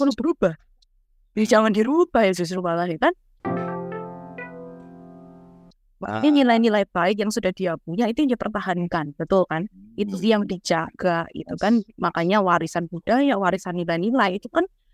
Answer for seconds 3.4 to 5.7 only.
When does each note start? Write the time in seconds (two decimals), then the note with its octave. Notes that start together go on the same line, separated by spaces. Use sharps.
3.45 C3 F3 C4 F4 G4
3.57 A4
3.68 G4
3.92 A4
4.38 B4